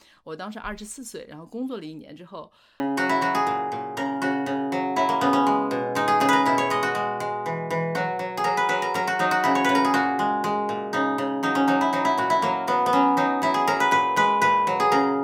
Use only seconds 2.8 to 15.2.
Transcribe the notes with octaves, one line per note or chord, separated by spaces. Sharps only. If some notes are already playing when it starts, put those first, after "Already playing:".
Already playing: C#3
F#3 F#4
E4
F#3 F#4
G#4
A#2
A#2
C#3 A#4
C#3 F#4
C#3
F#3
F#3 E4
A#3
C#3 B3
C#4
G#3
B2
G#3 D#4
G#4
C#3 G#4
A#4 B4
B2 E4
C#5
G#3 D#5
F#4
G#3
G#3
E3
E3
F#3 F#4
F#3
G#4
F#3 A#4
B4
F#3 B4
A#4
F#3 A#4
F#4
F#3 D#4
F#4
C#3 E4
C#5
C#3 B4
A#4
G#4
A#2 F#4
G#3
G#3
A#2
C#3 D#4
C#3
F#3 D#4
C#4
F#3 D#4
E4
F#3 D#4
E4
A#2 F#4
E4
F#3 A#3
F#3 B3
B3
F#3 C#4
F#3 D#4
F#3 E4
G#4
F#3 A#4
B4
A#2 B4
G#3 B4
A#2 B4
F#3
G#4
C#3 A#4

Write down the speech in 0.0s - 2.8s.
我当时二十四岁，然后工作了一年之后。